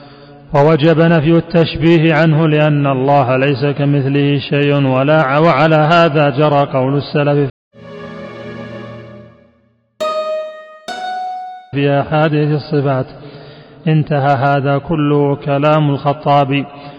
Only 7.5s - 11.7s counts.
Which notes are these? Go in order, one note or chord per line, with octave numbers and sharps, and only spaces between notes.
E2 A#2 G#3 C#5 D5
D#5
F#5